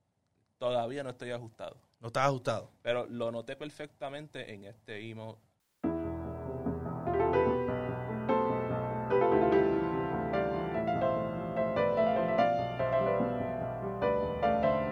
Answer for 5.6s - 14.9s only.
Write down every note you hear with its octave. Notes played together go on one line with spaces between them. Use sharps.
E2 E4
E1
E1
C3
E2
E1
E1 F4
G4
F4 A4
C3
G4 B4
B2
B1
B1
A3
B2 A4 C5
B1
B1
A3
C3 G4 B4
F4 A4
D2 E4 G4
F4
G3 E4 G4
E3
C3
D2
G3 D5 F5
E3
A2 E5
F5
B1
C5 E5
A3
F3
A2 C5 E5
B1 B4 D5
A3 E5
F5
F3 C5 E5
E5
B2 D5 F5
B1
B1 C5 E5
C5 E5
G3
B4 D5
B2
B1
B1
G3
D2 B4 D5
E1
A3 D5 F5
D3 C5 E5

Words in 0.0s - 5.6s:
Todavía no estoy ajustado. no estás ajustado. Pero lo noté perfectamente en este emo,